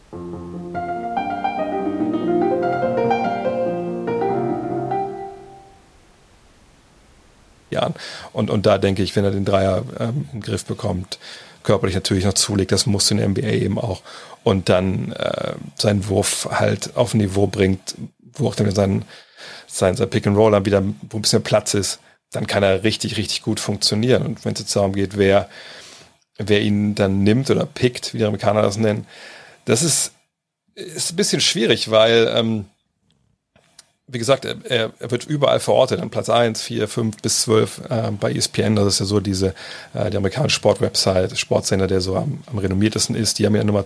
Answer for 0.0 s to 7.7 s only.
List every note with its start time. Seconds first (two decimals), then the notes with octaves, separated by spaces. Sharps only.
0.13 F2
0.33 F2
0.54 F3
0.74 F2 F5
0.88 F5
0.96 A#3
1.03 F5
1.17 G2 G5
1.30 F5
1.37 A#3
1.44 G5
1.58 G2 D#5
1.72 G4
1.79 G2
1.85 D#4
1.99 A#2 D#4
2.13 D#4
2.21 F3
2.28 F4
2.41 F3 G4
2.51 C5
2.62 C2 F5
2.72 F5
2.82 A#2 C5
2.97 A#4
3.04 A#2
3.10 G5
3.24 G3 F5
3.45 A#2 C5
3.66 F3
3.87 A#3
4.07 A#2 A#4
4.21 G4
4.29 C2
4.35 F4
4.49 C2 D#4
4.63 F4
4.70 C2
4.76 F4
4.91 G4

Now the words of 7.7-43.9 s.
Jahren. Und, und da denke ich, wenn er den Dreier ähm, in den Griff bekommt, körperlich natürlich noch zulegt, das muss in der NBA eben auch. Und dann äh, seinen Wurf halt auf ein Niveau bringt, wo auch dann seinen sein, sein Pick and Roll dann wieder, wo ein bisschen Platz ist, dann kann er richtig, richtig gut funktionieren. Und wenn es jetzt darum geht, wer, wer ihn dann nimmt oder pickt, wie die Amerikaner das nennen, das ist, ist ein bisschen schwierig, weil, ähm, wie gesagt, er, er wird überall verortet, an Platz 1, 4, 5 bis 12 äh, bei ESPN, das ist ja so diese, äh, die amerikanische Sportwebsite, Sportsender, der so am, am renommiertesten ist, die haben ja Nummer